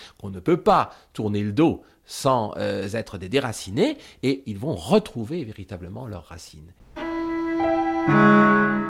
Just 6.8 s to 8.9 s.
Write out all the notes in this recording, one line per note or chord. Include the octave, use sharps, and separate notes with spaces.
E4
E5 G5
D3 F#3 G#3